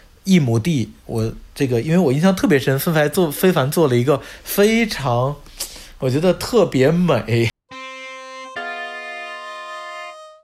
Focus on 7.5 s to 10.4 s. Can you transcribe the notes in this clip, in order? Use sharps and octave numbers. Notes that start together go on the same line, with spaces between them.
C4 C5
B3 F4 G#4 D#5 F5 A6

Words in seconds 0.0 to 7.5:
一亩地，我这个因为我印象特别深，非凡做非凡做了一个非常，我觉得特别美。